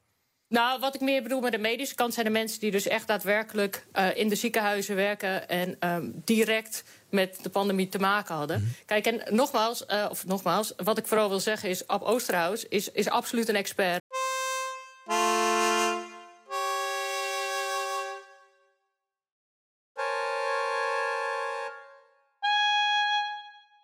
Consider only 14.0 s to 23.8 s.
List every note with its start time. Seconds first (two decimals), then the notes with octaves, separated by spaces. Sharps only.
14.14 C5
15.09 A3 F4
16.49 G4 C#5
19.98 A#4 C5 C#5 G#5 A5
22.44 G#5